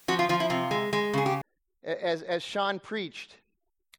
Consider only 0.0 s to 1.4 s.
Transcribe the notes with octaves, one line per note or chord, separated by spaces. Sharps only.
F3 F#4
F4
F3 F4
E4
C3 F4
G#3
G#3
C#3 G#4
G4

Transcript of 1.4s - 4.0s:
as, as Sean preached,